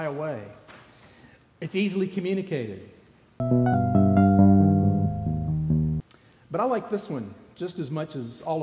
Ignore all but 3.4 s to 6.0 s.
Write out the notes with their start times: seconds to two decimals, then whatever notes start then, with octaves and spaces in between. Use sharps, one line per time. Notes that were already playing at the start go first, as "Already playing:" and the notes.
Already playing: B2 E5
3.51 B2
3.66 F#5
3.72 G2 F5
3.95 G2 E5
4.17 G2 F5
4.39 G2
4.60 D#3
4.83 G#2
5.05 D#2
5.27 D#2
5.48 D#3
5.69 D#2